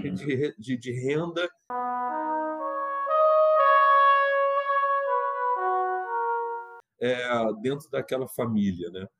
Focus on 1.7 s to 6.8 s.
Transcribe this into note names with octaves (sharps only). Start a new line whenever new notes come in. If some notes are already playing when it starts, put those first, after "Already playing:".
Already playing: B3
D#4
C#5
D#5
C#5
C#5
B4
F#4
A#4